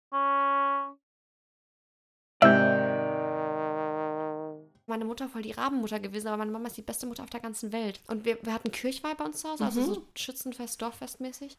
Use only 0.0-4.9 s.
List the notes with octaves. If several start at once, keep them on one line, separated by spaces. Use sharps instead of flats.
C#4
G#2 C3 D#3 D5 E5 G6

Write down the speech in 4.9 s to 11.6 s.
meine Mutter voll die Rabenmutter gewesen, aber meine Mama ist die beste Mutter auf der ganzen Welt. Und wir, wir hatten Kirchweih bei uns zu Hause, also Mhm. so Schützenfest, Dorffestmäßig.